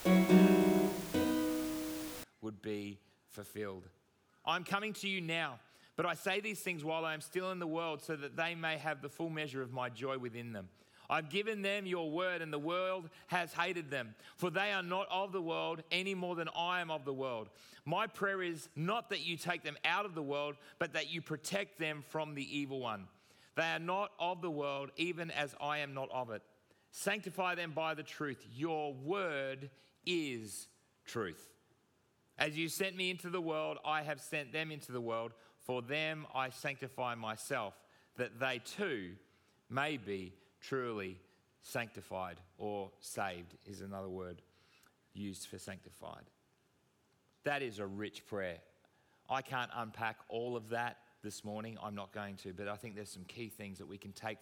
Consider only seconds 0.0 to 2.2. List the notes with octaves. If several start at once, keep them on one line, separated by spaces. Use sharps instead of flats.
F#3 E4 C#5
E3 F#3 G3 D#4
B3 D#4